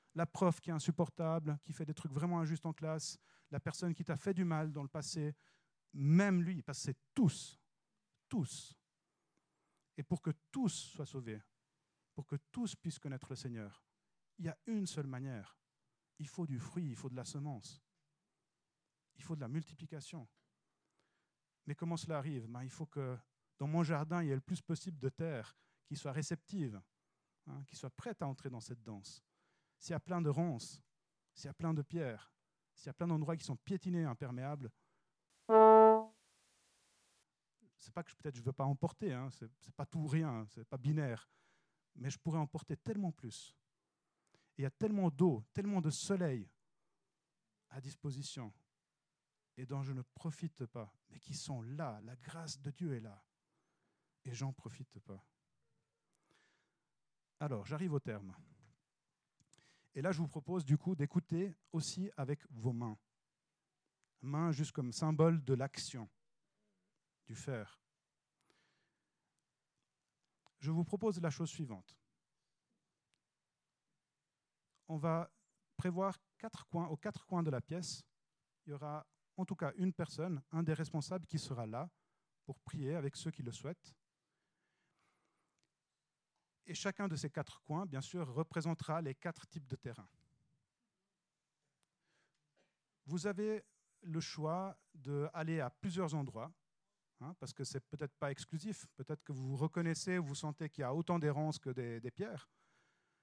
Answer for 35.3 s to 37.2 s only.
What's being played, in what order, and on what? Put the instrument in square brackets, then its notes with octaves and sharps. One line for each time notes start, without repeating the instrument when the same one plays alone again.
[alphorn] A3